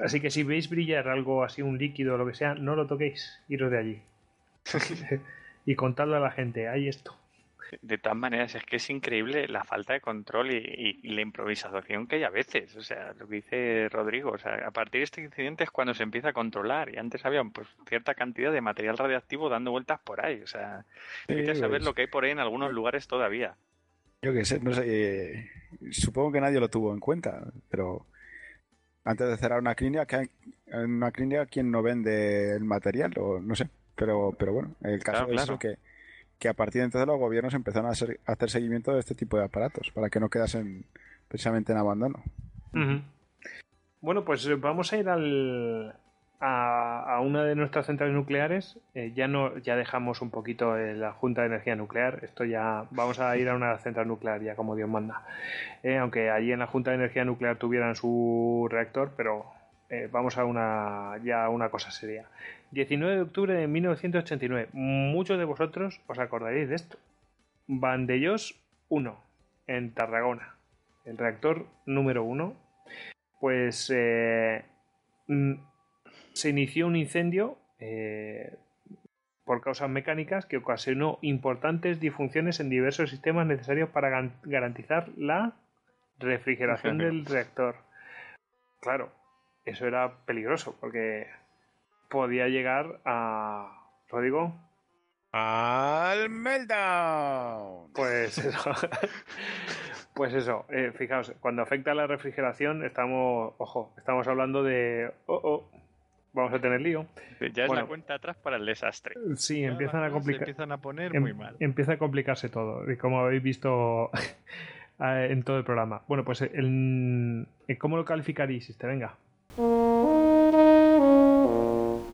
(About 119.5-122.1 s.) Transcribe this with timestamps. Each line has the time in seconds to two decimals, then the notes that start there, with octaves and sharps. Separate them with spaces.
119.59 A#3
120.06 D#4
120.53 D#4
120.99 C#4
121.47 A#2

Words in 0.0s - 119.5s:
Así que si veis brillar algo así, un líquido o lo que sea, no lo toquéis, iros de allí. y contadlo a la gente, hay esto. De todas maneras, es que es increíble la falta de control y, la improvisación que hay a veces. O sea, lo que dice Rodrigo. O sea, a partir de este incidente es cuando se empieza a controlar. Y antes había pues, cierta cantidad de material radiactivo dando vueltas por ahí. O sea, vete a saber lo que hay por ahí en algunos lugares todavía. Yo qué sé, no sé. eh, supongo que nadie lo tuvo en cuenta, pero antes de cerrar una clínica, ¿qué- en una clínica, ¿quién no vende el material? O no sé. Pero, pero bueno, el caso Claro, es claro. que, que a partir de entonces los gobiernos empezaron a hacer, seguimiento de este tipo de aparatos para que no quedasen precisamente en abandono. Bueno, pues eh, vamos a ir al, a, una de nuestras centrales nucleares. Eh, ya no, ya dejamos un poquito eh, la Junta de Energía Nuclear. Esto ya vamos a ir a una central nuclear ya como Dios manda. Aunque allí en la Junta de Energía Nuclear tuvieran su reactor, pero eh, vamos a una ya una cosa seria. 19 de octubre de 1989. Muchos de vosotros os acordaréis de esto. Vandellós 1 en Tarragona. El reactor número 1 pues eh, mm, se inició un incendio eh, por causas mecánicas que ocasionó importantes disfunciones en diversos sistemas necesarios para garantizar la refrigeración del reactor. Claro, eso era peligroso porque podía llegar a... Rodrigo, ¡Al meltdown! Pues eso. pues eso, eh, fijaos, cuando afecta a la refrigeración, estamos, ojo, estamos hablando de, oh, oh, vamos a tener lío. Ya es Bueno. la cuenta atrás para el desastre. Sí, Ya empiezan a complicar. empiezan a poner em- muy mal. Empieza a complicarse todo, y como habéis visto eh, en todo el programa. Bueno, pues el, el- ¿cómo lo calificaréis? Este, venga.